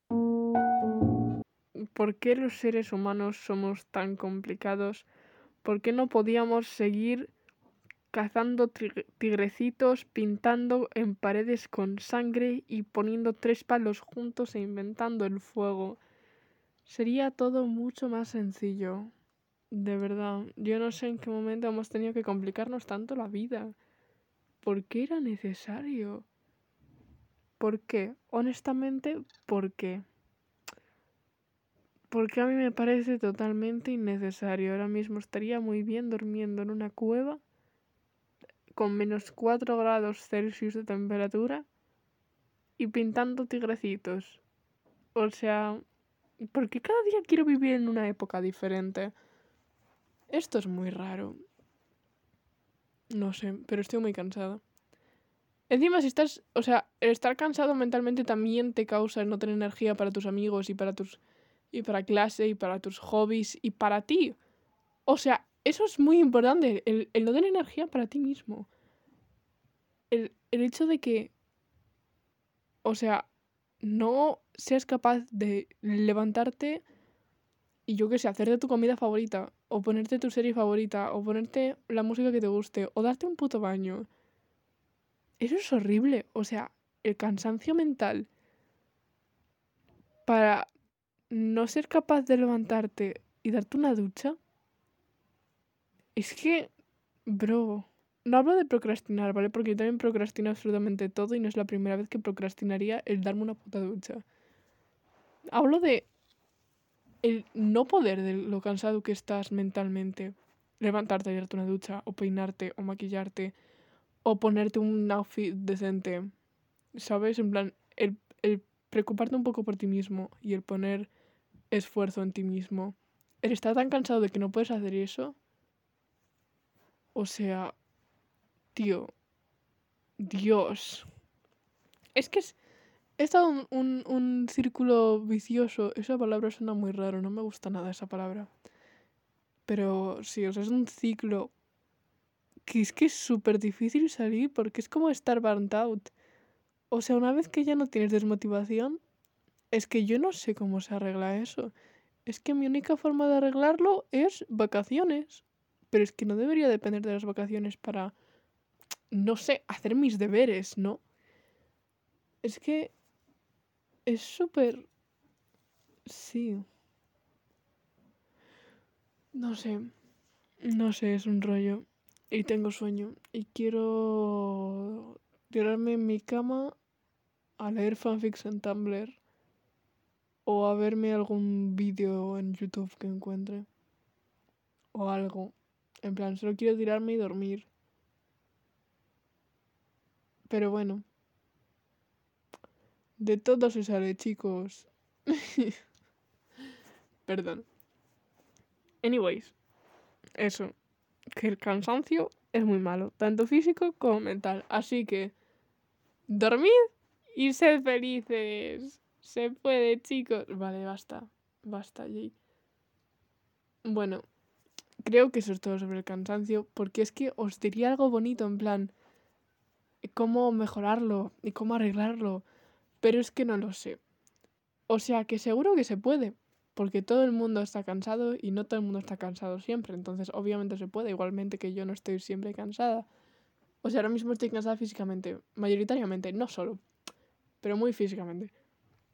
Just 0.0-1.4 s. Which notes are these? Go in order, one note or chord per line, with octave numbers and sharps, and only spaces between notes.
A#3
F#5
A3
A#1